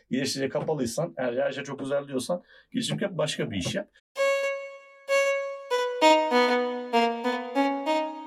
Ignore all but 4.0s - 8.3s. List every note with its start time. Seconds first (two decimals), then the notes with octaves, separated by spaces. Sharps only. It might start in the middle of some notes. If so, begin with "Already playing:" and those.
4.17 C#5
5.09 C#5
5.71 B4
6.02 D#4
6.32 B3
6.93 A#3
7.24 B3
7.55 C#4
7.87 D#4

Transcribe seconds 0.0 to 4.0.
Girişimciye kapalıysan, eğer her şey çok güzel diyorsan girişimcilik yap başka bir iş yap.